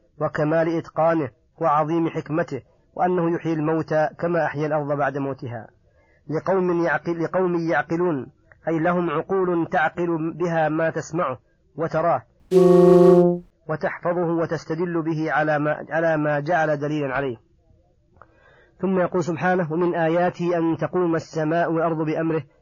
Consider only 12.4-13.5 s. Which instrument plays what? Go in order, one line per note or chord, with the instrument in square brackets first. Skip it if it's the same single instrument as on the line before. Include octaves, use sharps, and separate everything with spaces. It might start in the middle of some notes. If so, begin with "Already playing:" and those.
[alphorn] F3 [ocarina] F#4